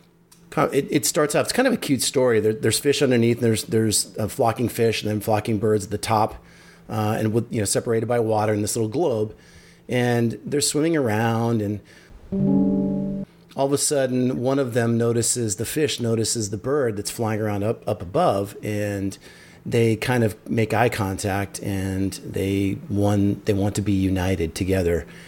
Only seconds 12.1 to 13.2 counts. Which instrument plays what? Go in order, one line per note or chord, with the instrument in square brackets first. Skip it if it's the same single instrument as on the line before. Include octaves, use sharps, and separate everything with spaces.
[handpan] G3
D3
C#4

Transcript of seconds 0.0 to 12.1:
It, it starts off. It's kind of a cute story. There, there's fish underneath. There's there's uh, flocking fish and then flocking birds at the top, uh, and with you know separated by water in this little globe and they're swimming around and